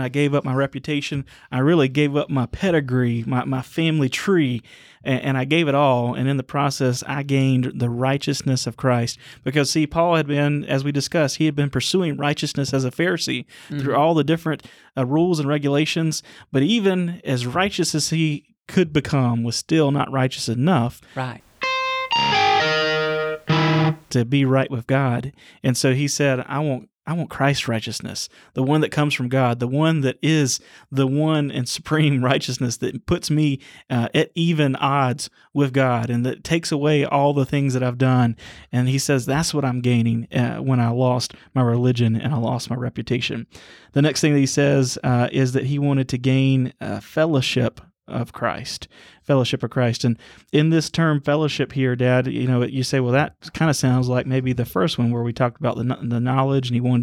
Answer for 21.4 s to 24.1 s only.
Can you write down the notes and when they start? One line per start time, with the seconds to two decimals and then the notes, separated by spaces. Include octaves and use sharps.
21.63 C5
22.12 C#2 A#5
22.32 G#4 G5
22.60 A#4 D#5
23.49 D#3 E4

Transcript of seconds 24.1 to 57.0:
to be right with God. And so he said, I want I want Christ's righteousness, the one that comes from God, the one that is the one and supreme righteousness that puts me uh, at even odds with God and that takes away all the things that I've done. And he says, That's what I'm gaining uh, when I lost my religion and I lost my reputation. The next thing that he says uh, is that he wanted to gain uh, fellowship of Christ, fellowship of Christ. And in this term fellowship here, Dad, you know, you say, well, that kind of sounds like maybe the first one where we talked about the, the knowledge and he wanted